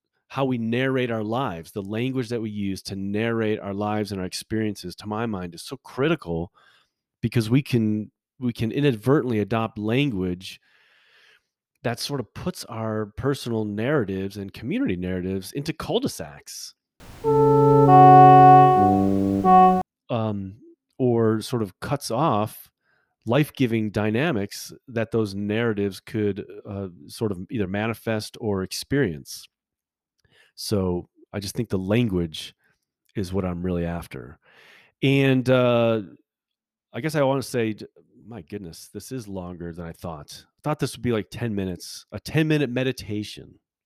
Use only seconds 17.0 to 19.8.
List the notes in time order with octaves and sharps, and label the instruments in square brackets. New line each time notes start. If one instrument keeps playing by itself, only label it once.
[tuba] C#3 [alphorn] A4
[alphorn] F#4
[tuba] G2
[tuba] F#3 [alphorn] F#4